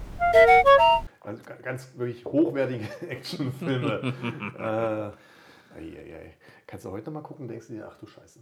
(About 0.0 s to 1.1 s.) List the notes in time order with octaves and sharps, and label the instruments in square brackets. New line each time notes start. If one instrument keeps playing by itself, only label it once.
[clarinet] F5
[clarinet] A#4 [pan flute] E5
[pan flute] F#5
[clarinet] C#5 [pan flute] C#6
[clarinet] E5 [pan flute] A#5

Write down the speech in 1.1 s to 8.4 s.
Also ga- ganz wirklich hochwertige Actionfilme. äh, ei, ei, ei. Kannst du heute noch mal gucken, denkst du dir, ach du Scheiße.